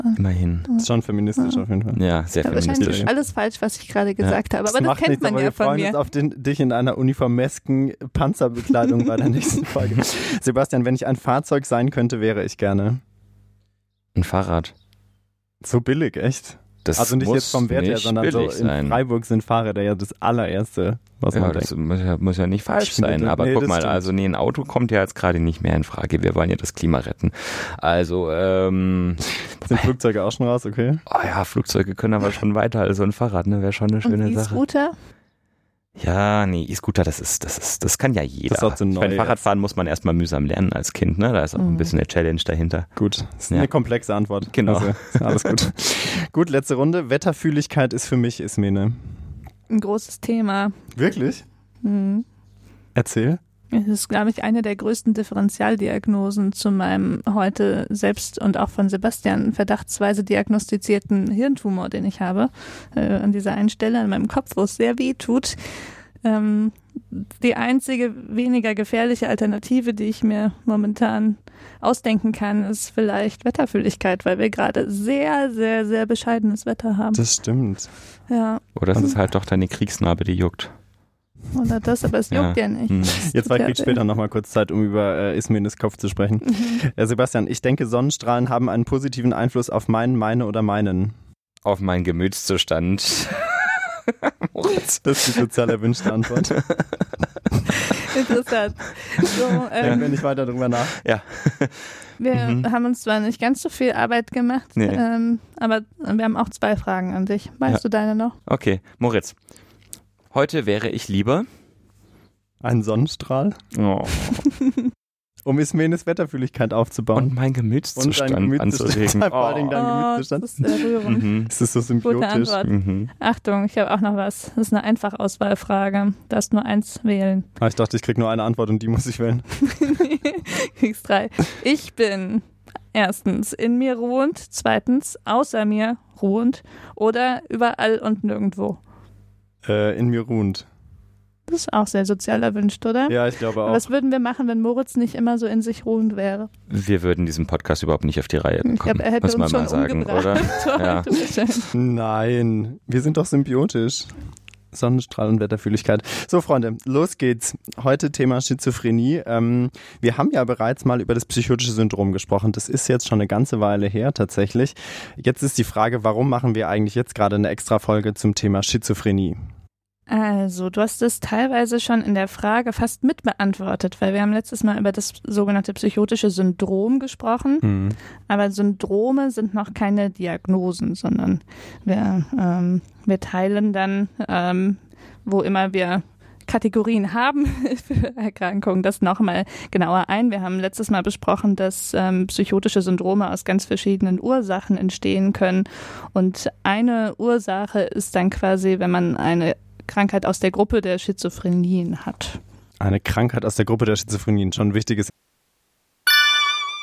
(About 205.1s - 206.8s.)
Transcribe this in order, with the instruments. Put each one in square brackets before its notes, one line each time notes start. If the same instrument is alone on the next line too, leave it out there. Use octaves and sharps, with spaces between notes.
[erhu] D6 [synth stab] F#6 A6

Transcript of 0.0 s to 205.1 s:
an. Immerhin. Das ist schon feministisch ja. auf jeden Fall. Ja, sehr ja, feministisch. Wahrscheinlich alles falsch, was ich gerade gesagt ja. habe, aber das, das kennt nichts, man ja von mir. Wir freuen uns auf den, dich in einer uniformesken Panzerbekleidung bei der nächsten Folge. Sebastian, wenn ich ein Fahrzeug sein könnte, wäre ich gerne. Ein Fahrrad. So billig, echt? Das also nicht jetzt vom Wert her, sondern so in sein. Freiburg sind Fahrräder ja das allererste, was ja, man das denkt. Muss ja, muss ja nicht falsch sein, aber nee, guck mal, stimmt. also nee, ein Auto kommt ja jetzt gerade nicht mehr in Frage. Wir wollen ja das Klima retten. Also, ähm. Sind Flugzeuge auch schon raus, okay? Oh ja, Flugzeuge können aber schon weiter als so ein Fahrrad, ne? Wäre schon eine schöne Und Sache. E-Scooter? Ja, nee, E-Scooter, das ist, das ist, das kann ja jeder. Das ist so neu Beim Fahrradfahren muss man erstmal mühsam lernen als Kind, ne? Da ist auch mhm. ein bisschen eine Challenge dahinter. Gut, das ist ja. eine komplexe Antwort. Genau. Also, alles gut. gut, letzte Runde. Wetterfühligkeit ist für mich Ismene. Ein großes Thema. Wirklich? Mhm. Erzähl. Es ist, glaube ich, eine der größten Differentialdiagnosen zu meinem heute selbst und auch von Sebastian verdachtsweise diagnostizierten Hirntumor, den ich habe, äh, an dieser einen Stelle an meinem Kopf, wo es sehr weh tut. Ähm, die einzige weniger gefährliche Alternative, die ich mir momentan ausdenken kann, ist vielleicht Wetterfühligkeit, weil wir gerade sehr, sehr, sehr bescheidenes Wetter haben. Das stimmt. Ja. Oder es ist halt doch deine Kriegsnarbe, die juckt. Oder das, aber es juckt ja, ja nicht. Mhm. Jetzt war ich später nochmal kurz Zeit, um über äh, Ismenes Kopf zu sprechen. Mhm. Äh, Sebastian, ich denke, Sonnenstrahlen haben einen positiven Einfluss auf meinen, meine oder meinen. Auf meinen Gemütszustand. das ist die sozial erwünschte Antwort. Interessant. So, ähm, Wenn ich weiter drüber nach. Ja. Wir mhm. haben uns zwar nicht ganz so viel Arbeit gemacht, nee. ähm, aber wir haben auch zwei Fragen an dich. Weißt ja. du deine noch? Okay, Moritz. Heute wäre ich lieber. Ein Sonnenstrahl. Oh. um Ismenes Wetterfühligkeit aufzubauen. Und mein Gemütszustand und Gemütszustand anzuregen. Vor allem dein oh, Gemütszustand. Das ist. Mhm. Das ist so symbiotisch. Mhm. Achtung, ich habe auch noch was. Das ist eine Einfachauswahlfrage. Du darfst nur eins wählen. Ah, ich dachte, ich krieg nur eine Antwort und die muss ich wählen. Kriegst drei. Ich bin erstens in mir ruhend, zweitens außer mir ruhend oder überall und nirgendwo. Äh, in mir ruhend. Das ist auch sehr sozial erwünscht, oder? Ja, ich glaube auch. Was würden wir machen, wenn Moritz nicht immer so in sich ruhend wäre? Wir würden diesen Podcast überhaupt nicht auf die Reihe bekommen. Ich glaube, er hätte muss uns man schon mal sagen, oder? ja. Nein, wir sind doch symbiotisch. Sonnenstrahl und Wetterfühligkeit. So, Freunde, los geht's. Heute Thema Schizophrenie. Ähm, wir haben ja bereits mal über das psychotische Syndrom gesprochen. Das ist jetzt schon eine ganze Weile her tatsächlich. Jetzt ist die Frage, warum machen wir eigentlich jetzt gerade eine extra Folge zum Thema Schizophrenie? Also, du hast es teilweise schon in der Frage fast mitbeantwortet, weil wir haben letztes Mal über das sogenannte psychotische Syndrom gesprochen. Mhm. Aber Syndrome sind noch keine Diagnosen, sondern wir, ähm, wir teilen dann, ähm, wo immer wir Kategorien haben für Erkrankungen, das nochmal genauer ein. Wir haben letztes Mal besprochen, dass ähm, psychotische Syndrome aus ganz verschiedenen Ursachen entstehen können. Und eine Ursache ist dann quasi, wenn man eine Krankheit aus der Gruppe der Schizophrenien hat. Eine Krankheit aus der Gruppe der Schizophrenien, schon ein wichtiges